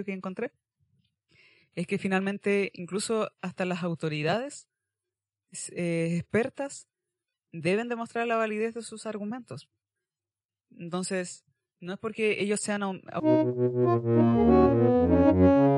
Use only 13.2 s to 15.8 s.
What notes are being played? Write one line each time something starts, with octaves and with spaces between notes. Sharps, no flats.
B2 D#4
B2
B2
B2
A#2 F4
A#2
A#3 D#4
F4
D#2 G#4
C#4 F#4
A#2
B3
F2
C#4 D#4
F#2 D#4
C#4
C#3